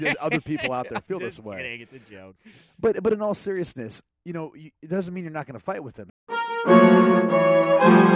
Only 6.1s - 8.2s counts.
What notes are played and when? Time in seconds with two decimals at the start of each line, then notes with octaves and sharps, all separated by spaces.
6.30 A#4
6.66 F3 F#3 A3 A#3 F#4 C#5
7.28 E3 C#5
7.80 F3 G3 A3 F#4 C5 G#5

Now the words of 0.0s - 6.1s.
other people out there feel this way. kidding. It's a joke. But but in all seriousness, you know, it doesn't mean you're not going to fight with them.